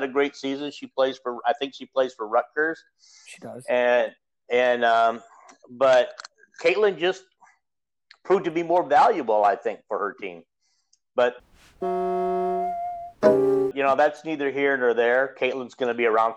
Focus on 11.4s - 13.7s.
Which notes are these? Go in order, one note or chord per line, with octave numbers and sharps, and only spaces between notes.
F#3 F5
C#3 G#3 D#4 G4 B4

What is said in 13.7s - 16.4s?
you know that's neither here nor there. Caitlin's going to be around